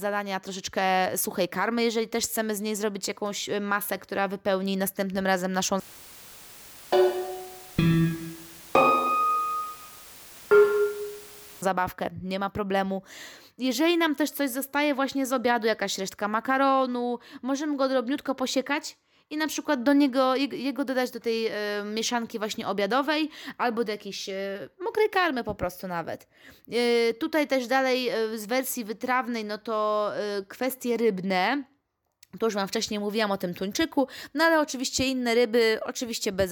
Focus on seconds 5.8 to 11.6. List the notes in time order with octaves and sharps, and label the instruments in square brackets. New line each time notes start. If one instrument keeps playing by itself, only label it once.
[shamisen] F#4 D5
[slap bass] E3
[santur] D#6
[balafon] G#4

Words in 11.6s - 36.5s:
zabawkę, nie ma problemu. Jeżeli nam też coś zostaje właśnie z obiadu, jakaś resztka makaronu, możemy go drobniutko posiekać i na przykład do niego, jego dodać do tej e, mieszanki właśnie obiadowej albo do jakiejś e, mokrej karmy po prostu nawet. E, tutaj też dalej z wersji wytrawnej, no to kwestie rybne to już Wam wcześniej mówiłam o tym tuńczyku, no ale oczywiście inne ryby, oczywiście bez